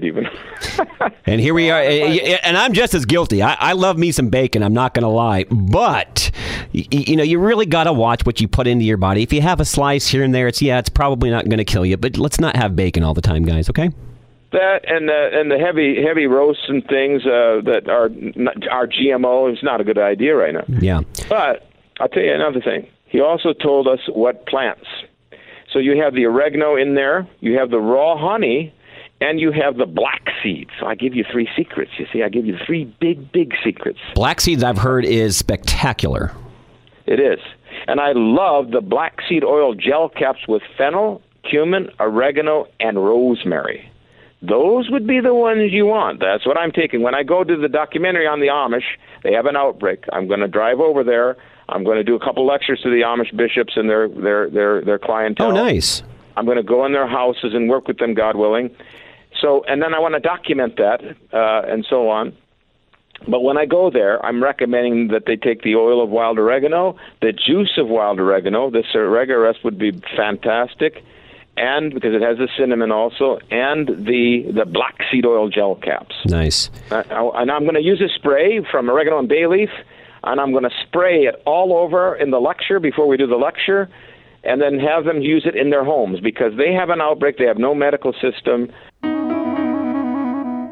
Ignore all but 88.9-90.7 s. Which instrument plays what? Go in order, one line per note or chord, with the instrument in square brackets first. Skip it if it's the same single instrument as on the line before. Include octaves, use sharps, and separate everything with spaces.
[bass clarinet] B3 [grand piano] D#4
[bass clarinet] C#4
B3
[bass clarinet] C#4 [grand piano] E4
[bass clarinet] B3
[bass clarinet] C#4 [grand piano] D#4
[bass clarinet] B3
C#4
B3
C#4
B3
C#4
B3
C#4
B3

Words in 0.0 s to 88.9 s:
even. And here we are, eh, eh, eh, and I'm just as guilty. I, I love me some bacon. I'm not going to lie, but y- you know, you really got to watch what you put into your body. If you have a slice here and there, it's yeah, it's probably not going to kill you. But let's not have bacon all the time, guys. Okay? That and the and the heavy heavy roasts and things uh, that are are GMO is not a good idea right now. Yeah. But I'll tell you another thing. He also told us what plants. So you have the oregano in there, you have the raw honey, and you have the black seed. So I give you three secrets. You see, I give you three big, big secrets. Black seeds, I've heard, is spectacular. It is. And I love the black seed oil gel caps with fennel, cumin, oregano, and rosemary. Those would be the ones you want. That's what I'm taking. When I go to the documentary on the Amish, they have an outbreak. I'm going to drive over there. I'm going to do a couple lectures to the Amish bishops and their their their their clientele. Oh, nice. I'm going to go in their houses and work with them, God willing. So, and then I want to document that uh, and so on. But when I go there, I'm recommending that they take the oil of wild oregano, the juice of wild oregano. This oregano would be fantastic, and because it has the cinnamon also, and the the black seed oil gel caps. Nice. Uh, and I'm going to use a spray from oregano and bay leaf, and I'm going to spray it all over in the lecture before we do the lecture, and then have them use it in their homes because they have an outbreak. They have no medical system.